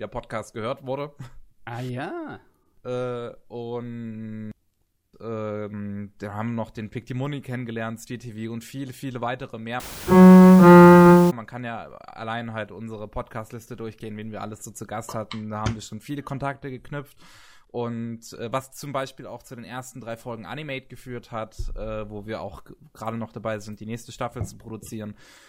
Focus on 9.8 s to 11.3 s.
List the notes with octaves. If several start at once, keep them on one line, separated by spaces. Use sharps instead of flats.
F#3
F3